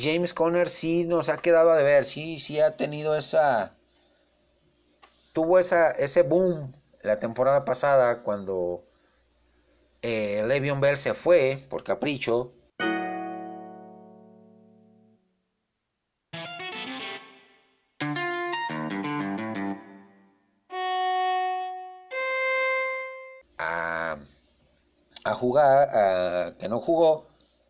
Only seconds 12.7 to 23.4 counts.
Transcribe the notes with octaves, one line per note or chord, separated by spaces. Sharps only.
A2 F#3 D#5 F#5
E3
F5
F#4
B3 A4
C3
G3 A3
D3
F4
A#5
D#2
G2
D3
G2
A2
G2
F#4
C5